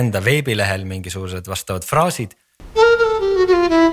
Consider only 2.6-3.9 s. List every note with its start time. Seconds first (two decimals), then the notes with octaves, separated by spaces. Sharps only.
2.75 A4
2.82 A#4
2.98 A#4
3.04 A4
3.20 G4
3.35 F#4
3.47 F#4
3.53 F4
3.69 E4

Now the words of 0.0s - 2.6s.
enda veebilehel mingisugused vastavad fraasid,